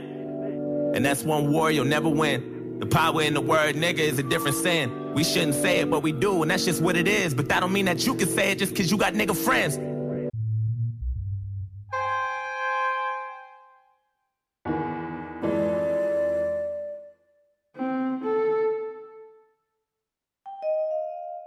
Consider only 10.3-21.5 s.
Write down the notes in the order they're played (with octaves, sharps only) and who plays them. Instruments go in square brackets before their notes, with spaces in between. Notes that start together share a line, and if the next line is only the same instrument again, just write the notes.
[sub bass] A2
A#2
B1
G2
[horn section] C5 G5 G#5
[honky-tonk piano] E2 D#3 E3
[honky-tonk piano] F2 E3 G#3 [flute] D5
[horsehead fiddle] C4
A4
[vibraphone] G5
D#5
F5